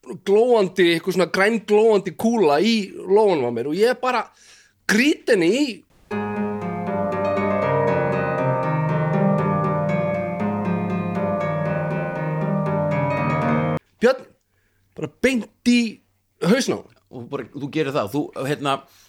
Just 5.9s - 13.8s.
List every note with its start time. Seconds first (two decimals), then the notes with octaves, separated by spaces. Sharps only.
6.11 G#2 G#4
6.36 G#2
6.61 F3
6.87 G2
7.12 G2
7.25 D#5
7.37 G2 C#5
7.50 C5
7.62 C#3 A#4
7.87 F2 C#5
8.12 F2 D#5
8.38 C3
8.63 D#3
8.89 F2
9.13 G3
9.38 G2
9.64 G2
9.89 F3 C#5
10.14 F3
10.40 G#2
10.65 F3
10.90 F3
11.15 G2
11.40 D#3 C#5
11.65 F2
11.90 F2
12.15 D#3
12.41 G3
12.66 G2
12.91 C#3 C#5
13.10 D#5
13.17 D#2
13.30 C#5
13.41 D#2
13.48 C5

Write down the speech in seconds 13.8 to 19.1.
björn bara beint í hausná og bara, þú gerir það þú, hérna,